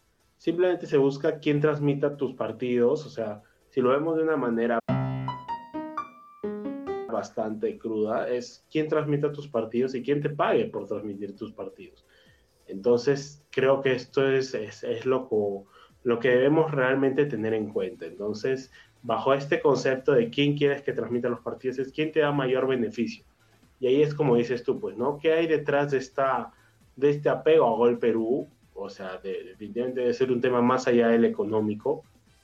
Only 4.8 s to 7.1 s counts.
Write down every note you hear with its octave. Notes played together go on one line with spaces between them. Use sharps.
C2
B5
A#5
D#4
D6
G#3
C#4
G4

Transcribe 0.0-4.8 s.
Simplemente se busca quién transmita tus partidos, o sea, si lo vemos de una manera